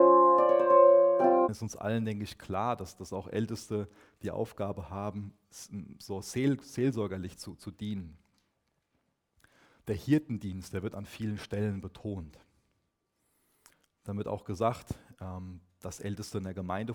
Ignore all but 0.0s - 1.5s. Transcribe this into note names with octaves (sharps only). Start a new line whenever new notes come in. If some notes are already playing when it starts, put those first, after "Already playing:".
Already playing: F3 C#4 F4 C5
D5
C#5
C5
C#5
G3 C4 F4 G5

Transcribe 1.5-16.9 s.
ist uns allen, denke ich, klar, dass, dass auch Älteste die Aufgabe haben, so seel, seelsorgerlich zu, zu dienen. Der Hirtendienst, der wird an vielen Stellen betont. Dann wird auch gesagt, ähm, dass Älteste in der Gemeinde